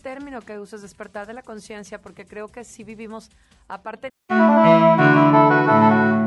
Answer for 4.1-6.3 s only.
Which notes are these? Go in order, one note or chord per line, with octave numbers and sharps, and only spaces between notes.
A3 F#4
E4
D4
E4
E3
D3 F#4
E4
E4 A4
F#4 B4
A2 E4 A4
A4
F#4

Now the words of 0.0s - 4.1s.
término que usas, despertar de la conciencia, porque creo que sí vivimos, aparte